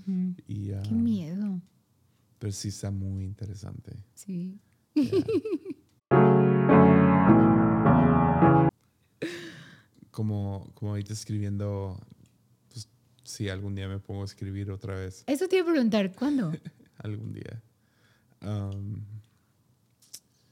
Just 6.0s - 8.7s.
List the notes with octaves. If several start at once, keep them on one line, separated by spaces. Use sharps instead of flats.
C#3 F#3 A3
F#2 D3 A3 C#4
B1 A2 E3
F#1 E2 C#3
C#3 E3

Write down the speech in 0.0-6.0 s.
Y, ah, Qué miedo. pero sí está muy interesante. Sí.